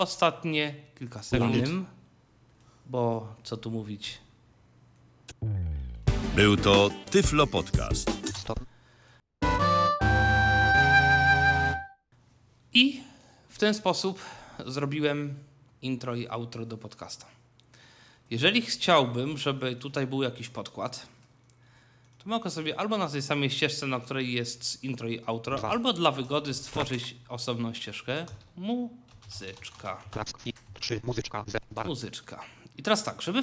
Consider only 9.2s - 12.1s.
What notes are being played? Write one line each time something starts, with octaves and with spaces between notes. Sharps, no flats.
G#1 F2 D4 B4
G2 F3 D5
D2 G#2 G5
E2 C#3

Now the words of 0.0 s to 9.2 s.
Ostatnie kilka sekund, bo co tu mówić, Był to Tyflo Podcast. stop.